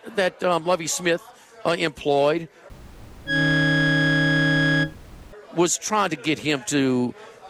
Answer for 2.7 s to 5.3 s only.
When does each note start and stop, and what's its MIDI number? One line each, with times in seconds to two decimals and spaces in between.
3.27 4.83 51
3.27 4.83 61
3.27 4.83 92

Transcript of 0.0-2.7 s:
that um, Lovie Smith uh, employed